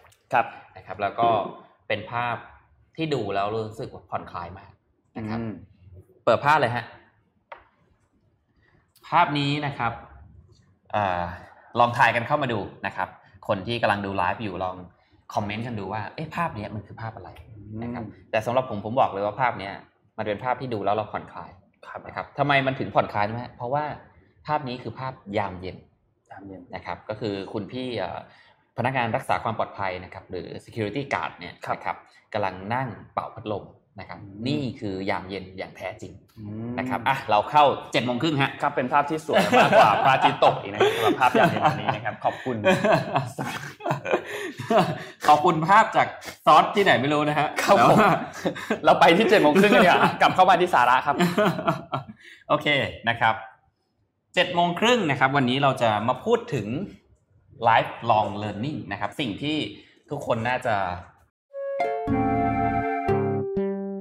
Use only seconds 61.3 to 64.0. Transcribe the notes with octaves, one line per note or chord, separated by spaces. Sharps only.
C#5
A4 F5
D#1 A2 C4 C#4 A4 F5 G5
G#2 C#3 G4
G3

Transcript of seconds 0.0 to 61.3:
ครับนะครับ แล้วก็เป็นภาพที่ดูแล้วรู้สึกว่าผ่อนคลายมากนะครับอืมเปิดภาพเลยฮะภาพนี้นะครับอาลองถ่ายกันเข้ามาดูนะครับคนที่กำลังดูไลฟ์อยู่ลองคอมเมนต์กันดูว่าเอ๊ะภาพเนี้ยมันคือภาพอะไรนะครับแต่สำหรับผมผมบอกเลยว่าภาพเนี้ยมันเป็นภาพที่ดูแล้วเราผ่อนคลายครับนะครับทำไมมันถึงผ่อนคลายใช่ไหมเพราะว่าภาพนี้คือภาพยามเย็นตามเย็นนะครับก็คือคุณพี่เอ่อ พนักงานรักษาความปลอดภัยนะครับหรือ security guard เนี่ยครับนะครับ กำลังนั่งเป่าพัดลมนะครับอืมนี่คือยามเย็นอย่างแท้จริงอืมนะครับอะเราเข้าเจ็ดโมงครึ่งฮะครับเป็นภาพที่สวยมากกว่าพระอาทิตย์ตกอีกนะครับสำหรับภาพอย่างนี้วันนี้นะครับขอบคุณขอบคุณภาพจากซอสที่ไหนไม่รู้นะฮะครับผมแต่ว่าเราไปที่เจ็ดโมงครึ่งกันดีกว่ากลับเข้ามาที่สาระครับโอเคนะครับเจ็ดโมงครึ่งนะครับ วันนี้เราจะมาพูดถึง lifelong learning นะครับ สิ่งที่ ทุกคนน่าจะ